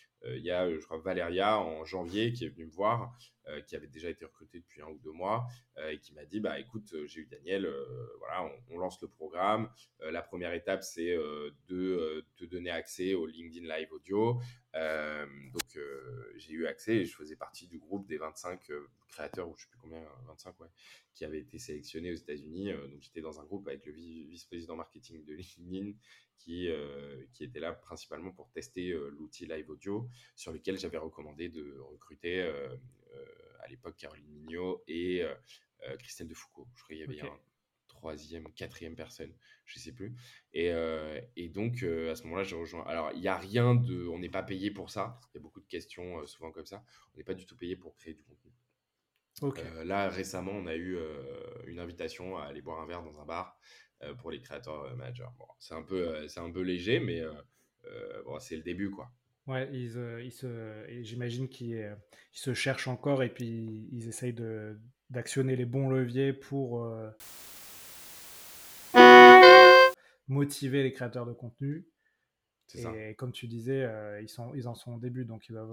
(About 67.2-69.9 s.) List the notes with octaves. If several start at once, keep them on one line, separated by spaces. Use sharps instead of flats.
B3 F#4
C5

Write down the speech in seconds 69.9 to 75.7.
motiver les créateurs de contenu. Et comme tu disais, euh, ils, sont, ils en sont au début, donc ils doivent